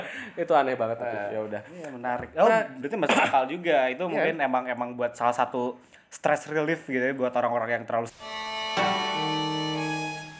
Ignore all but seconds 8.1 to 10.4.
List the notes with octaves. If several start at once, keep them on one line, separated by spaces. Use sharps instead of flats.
A3 D5
G3 F#4
D#3
G#5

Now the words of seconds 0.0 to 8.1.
itu aneh banget tapi ya udah. Iya menarik. Oh, berarti masuk akal juga. Itu mungkin emang emang buat salah satu stress relief gitu ya buat orang-orang yang terlalu